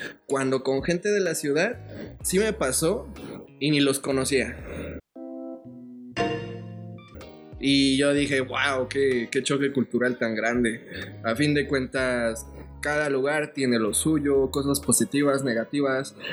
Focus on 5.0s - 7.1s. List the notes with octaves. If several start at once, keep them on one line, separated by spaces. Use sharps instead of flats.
C4 E4
B2
A2 F3 D#4 F4 A#4
D6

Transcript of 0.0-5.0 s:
cuando con gente de la ciudad sí me pasó y ni los conocía.